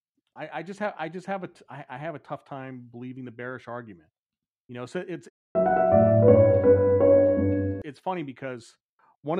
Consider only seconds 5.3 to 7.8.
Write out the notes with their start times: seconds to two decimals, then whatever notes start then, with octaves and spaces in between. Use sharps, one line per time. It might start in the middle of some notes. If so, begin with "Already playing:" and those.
5.55 F#3 E5
5.66 F#5
5.76 E5
5.91 A2 D5
6.22 B4
6.28 G2 C#5
6.64 G2 B4
7.00 D4 C#5
7.37 G2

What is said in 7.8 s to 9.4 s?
it's funny because one